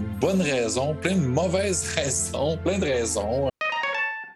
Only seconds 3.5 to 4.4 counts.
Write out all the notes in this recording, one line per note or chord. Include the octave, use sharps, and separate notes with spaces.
D#5
A#5
C#5
A5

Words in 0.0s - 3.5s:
bonnes raisons, plein de mauvaises raisons, plein de raisons.